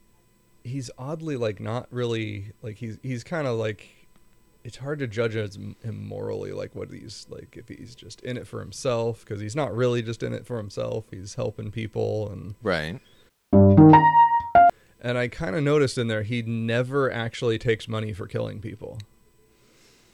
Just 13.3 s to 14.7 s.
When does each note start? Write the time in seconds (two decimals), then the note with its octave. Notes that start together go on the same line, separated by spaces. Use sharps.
13.53 G2
13.77 D#3
13.93 A#5
14.55 F5